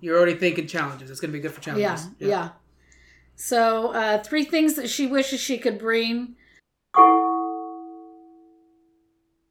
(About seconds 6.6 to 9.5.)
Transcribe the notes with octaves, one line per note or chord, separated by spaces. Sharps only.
E4 A4 F#5 C#6 D#6